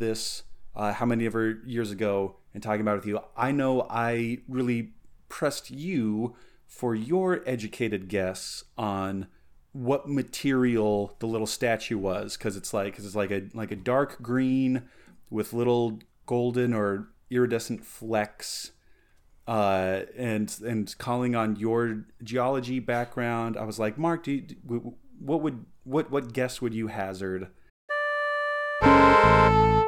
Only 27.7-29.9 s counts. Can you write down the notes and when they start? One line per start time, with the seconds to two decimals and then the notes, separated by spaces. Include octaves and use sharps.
27.90 D5
28.82 F#1 G#3 C#4 A4 A#4 C5
29.24 A1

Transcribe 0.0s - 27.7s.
this, uh, how many ever years ago, and talking about it with you, I know I really pressed you for your educated guess on what material the little statue was, because it's like, cause it's like a like a dark green with little golden or iridescent flecks uh, and and calling on your geology background, I was like, Mark, do you, do- what would what what guess would you hazard